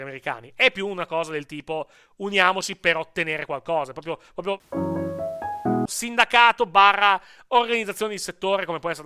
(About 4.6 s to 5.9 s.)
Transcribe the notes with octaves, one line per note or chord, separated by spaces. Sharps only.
F#2 E3 C#4 C#5
C#5
E5
G#5
B2 G#3 E4 F#5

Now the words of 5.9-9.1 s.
sindacato barra organizzazione di settore come può essere